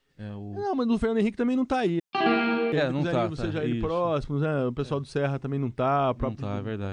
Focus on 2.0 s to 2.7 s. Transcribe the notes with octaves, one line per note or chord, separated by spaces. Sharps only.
G4
E4
A#3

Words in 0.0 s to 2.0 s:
É o... Não, mas o Fernando Henrique também não tá aí.